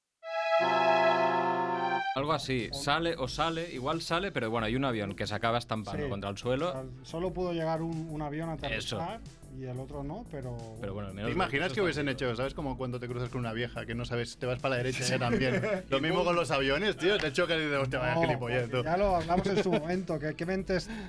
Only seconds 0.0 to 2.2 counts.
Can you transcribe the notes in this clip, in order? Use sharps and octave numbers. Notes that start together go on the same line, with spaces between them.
E5 G#5
C3 F#3 F4
G5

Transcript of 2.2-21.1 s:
algo así, O- sale o sale, igual sale, pero bueno, hay un avión que se acaba estampando Sí. contra el o suelo, sea, solo pudo llegar un, un avión a aterrizar y el otro no, pero. pero bueno, menos... ¿Te imaginas que hubiesen hecho, sabes, como cuando te cruzas con una vieja que no sabes, te vas para la derecha ya también? Lo mismo con los aviones, tío, te chocas y dices, hostia, vaya No, ya lo hablamos en su momento, que qué mentes